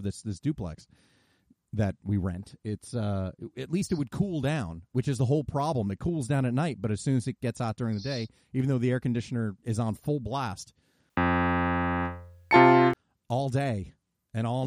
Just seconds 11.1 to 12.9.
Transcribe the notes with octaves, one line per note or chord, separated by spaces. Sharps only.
F2
C3 F4 A5 C#7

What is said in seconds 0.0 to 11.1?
this this duplex that we rent, it's uh at least it would cool down, which is the whole problem. It cools down at night, but as soon as it gets hot during the day, even though the air conditioner is on full blast